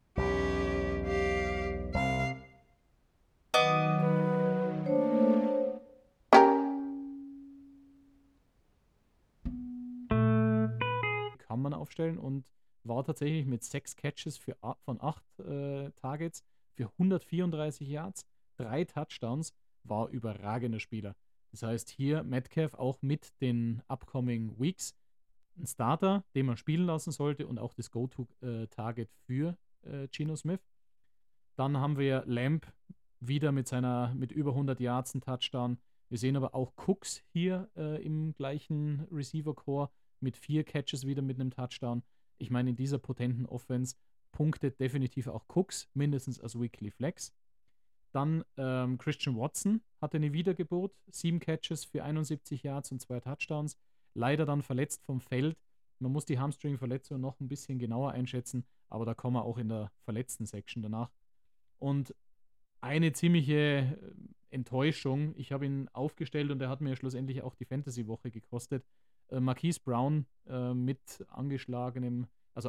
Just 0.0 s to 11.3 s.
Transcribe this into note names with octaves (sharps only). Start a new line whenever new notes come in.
B1 E2 C#4 G4
G4 F5
C2 C3 F5
D#3 F#3 B3 D#5 D6
B4
A3 A#3 D4 C5 C#5
C#4 G4 A#4
B3
A#2 A3
B4
G#4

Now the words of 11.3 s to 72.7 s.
kann man aufstellen und war tatsächlich mit sechs Catches für, von acht äh, Targets für 134 Yards, drei Touchdowns, war überragender Spieler. Das heißt, hier Metcalf auch mit den upcoming Weeks ein Starter, den man spielen lassen sollte und auch das Go-To-Target für äh, Geno Smith. Dann haben wir Lamp wieder mit seiner mit über 100 Yards einen Touchdown. Wir sehen aber auch Cooks hier äh, im gleichen Receiver-Core mit vier Catches wieder mit einem Touchdown. Ich meine, in dieser potenten Offense punktet definitiv auch Cooks, mindestens als Weekly Flex. Dann ähm, Christian Watson hatte eine Wiedergeburt, sieben Catches für 71 Yards und zwei Touchdowns. Leider dann verletzt vom Feld. Man muss die Hamstring-Verletzung noch ein bisschen genauer einschätzen, aber da kommen wir auch in der verletzten Section danach. Und eine ziemliche äh, Enttäuschung. Ich habe ihn aufgestellt und er hat mir schlussendlich auch die Fantasy-Woche gekostet. Äh, Marquise Brown äh, mit angeschlagenem, also